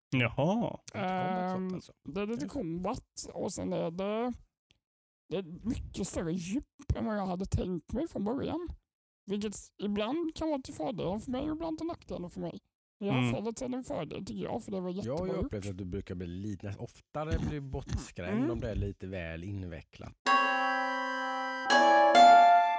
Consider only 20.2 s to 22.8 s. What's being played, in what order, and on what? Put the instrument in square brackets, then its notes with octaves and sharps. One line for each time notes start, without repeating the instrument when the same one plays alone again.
[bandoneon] C4 B5 G6 [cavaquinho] C#5
[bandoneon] E4 C#5 [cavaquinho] D5 G#5
[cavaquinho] F5 [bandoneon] A5 D6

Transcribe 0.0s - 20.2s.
Jaha. Ehm, alltså. Det är lite combat och sen är det, det är mycket större djup än vad jag hade tänkt mig från början. Vilket ibland kan vara till fördel för mig och ibland till nackdel för mig. I det här Mm. fallet är det en fördel tycker jag för det var Jag jättebra har ju gjort. upplevt att du brukar bli lite, oftare bli bortskrämd Mm. om det är lite väl invecklat.